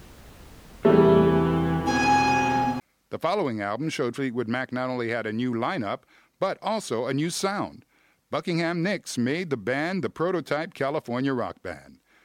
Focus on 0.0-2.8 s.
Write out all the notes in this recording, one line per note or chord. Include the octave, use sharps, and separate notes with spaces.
E2 C3 E3 G3 A3
B2 C4 G#5